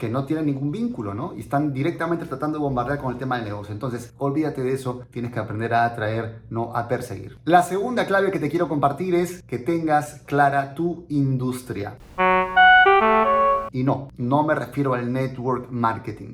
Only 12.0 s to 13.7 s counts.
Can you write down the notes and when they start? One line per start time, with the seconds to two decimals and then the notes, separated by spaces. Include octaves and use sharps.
12.19 F#3
12.57 F#5
12.86 G4
13.01 A3
13.24 C#5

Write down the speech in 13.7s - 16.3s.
Y no, no me refiero al network marketing.